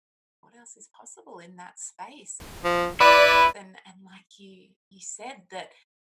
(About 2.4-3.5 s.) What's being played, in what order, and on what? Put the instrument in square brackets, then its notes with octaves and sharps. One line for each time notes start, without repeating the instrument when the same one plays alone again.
[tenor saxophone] F3
[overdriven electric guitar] E4 [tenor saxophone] B4 [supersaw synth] D5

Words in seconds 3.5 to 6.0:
And and like you you said that